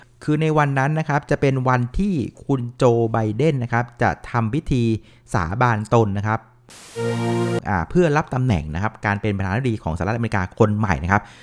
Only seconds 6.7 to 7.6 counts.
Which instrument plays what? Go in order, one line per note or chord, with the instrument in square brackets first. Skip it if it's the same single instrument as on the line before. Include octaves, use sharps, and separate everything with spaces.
[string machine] A#2 F3 A#4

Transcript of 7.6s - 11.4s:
เพื่อรับตำแหน่งนะครับการเป็นประธานาธิบดีของสหรัฐอเมริกาคนใหม่นะครับ